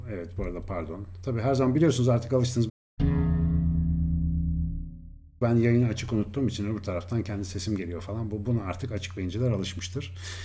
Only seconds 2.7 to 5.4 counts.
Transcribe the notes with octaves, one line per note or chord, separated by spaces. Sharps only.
D1 E2 C#3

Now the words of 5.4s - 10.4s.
Ben yayını açık unuttuğum için öbür taraftan kendi sesim geliyor falan. Bu buna artık açık beyinciler alışmıştır.